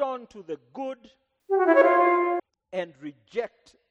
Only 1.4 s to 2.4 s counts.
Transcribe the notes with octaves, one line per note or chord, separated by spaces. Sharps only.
G4
F#4
E4
C#5
F4